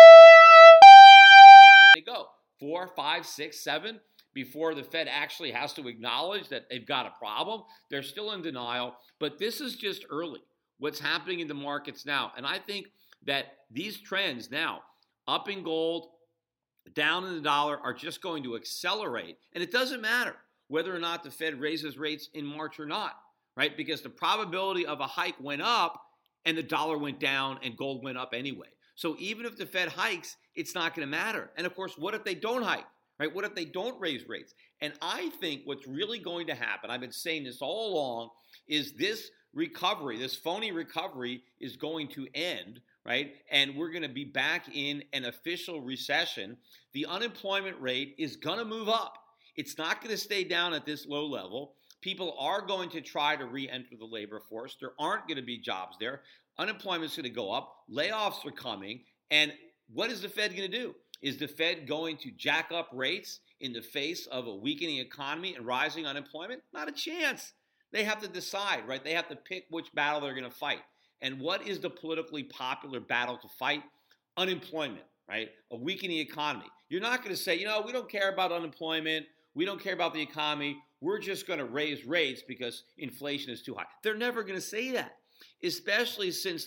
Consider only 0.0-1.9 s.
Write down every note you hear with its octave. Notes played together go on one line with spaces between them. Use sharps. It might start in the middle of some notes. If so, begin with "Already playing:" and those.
Already playing: E5
G5